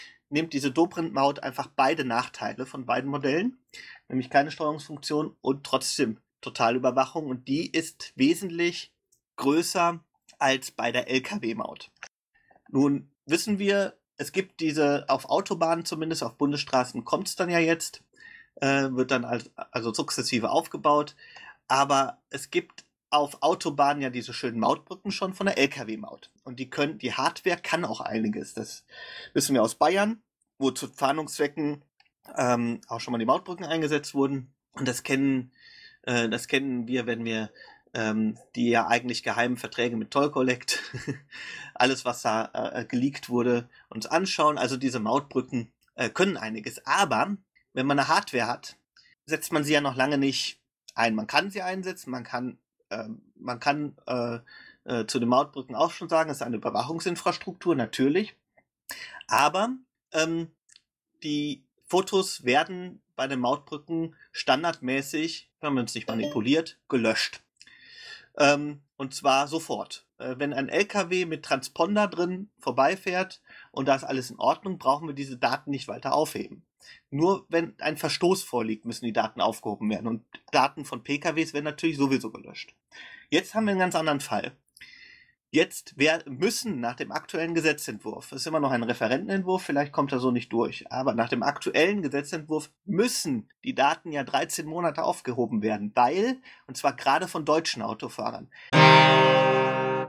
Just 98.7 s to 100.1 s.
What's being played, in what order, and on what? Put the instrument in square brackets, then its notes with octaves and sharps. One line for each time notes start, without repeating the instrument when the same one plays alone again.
[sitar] C3 D#3 G3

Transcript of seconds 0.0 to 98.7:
nimmt diese Dobrindt-Maut einfach beide Nachteile von beiden Modellen, nämlich keine Steuerungsfunktion und trotzdem Totalüberwachung und die ist wesentlich größer als bei der LKW-Maut. Nun wissen wir, es gibt diese, auf Autobahnen zumindest, auf Bundesstraßen kommt es dann ja jetzt, äh, wird dann als, also sukzessive aufgebaut. Aber es gibt auf Autobahnen ja diese schönen Mautbrücken schon von der LKW-Maut. Und die können, die Hardware kann auch einiges. Das wissen wir aus Bayern, wo zu Fahndungszwecken ähm, auch schon mal die Mautbrücken eingesetzt wurden. Und das kennen, äh, das kennen wir, wenn wir ähm, die ja eigentlich geheimen Verträge mit Toll Collect, alles was da äh, geleakt wurde, uns anschauen. Also diese Mautbrücken äh, können einiges. Aber wenn man eine Hardware hat, setzt man sie ja noch lange nicht ein. Man kann sie einsetzen, man kann, äh, man kann äh, äh, zu den Mautbrücken auch schon sagen, es ist eine Überwachungsinfrastruktur, natürlich. Aber ähm, die Fotos werden bei den Mautbrücken standardmäßig, wenn man es nicht manipuliert, gelöscht. Ähm, und zwar sofort. Äh, wenn ein LKW mit Transponder drin vorbeifährt und da ist alles in Ordnung, brauchen wir diese Daten nicht weiter aufheben. Nur wenn ein Verstoß vorliegt, müssen die Daten aufgehoben werden. Und Daten von PKWs werden natürlich sowieso gelöscht. Jetzt haben wir einen ganz anderen Fall. Jetzt wer, müssen nach dem aktuellen Gesetzentwurf, ist immer noch ein Referentenentwurf, vielleicht kommt er so nicht durch, aber nach dem aktuellen Gesetzentwurf müssen die Daten ja 13 Monate aufgehoben werden, weil, und zwar gerade von deutschen Autofahrern,